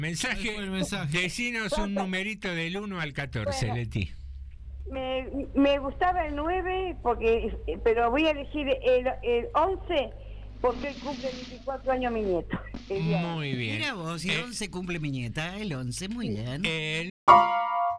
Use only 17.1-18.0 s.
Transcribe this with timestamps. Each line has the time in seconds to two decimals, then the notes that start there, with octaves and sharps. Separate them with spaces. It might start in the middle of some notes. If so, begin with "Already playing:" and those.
17.28 F5 A#5 B5 C#6 D6